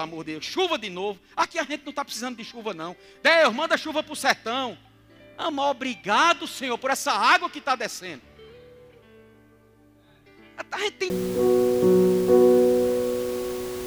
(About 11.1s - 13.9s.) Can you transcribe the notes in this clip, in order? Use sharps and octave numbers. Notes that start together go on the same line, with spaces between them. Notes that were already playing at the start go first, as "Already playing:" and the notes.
Already playing: F#3 B3
B3 F#4
F#3
B3 F#4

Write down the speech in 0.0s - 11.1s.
amor de Deus, chuva de novo. Aqui a gente não está precisando de chuva, não. Deus, manda chuva para o sertão. Amor, obrigado, Senhor, por essa água que está descendo. A gente tem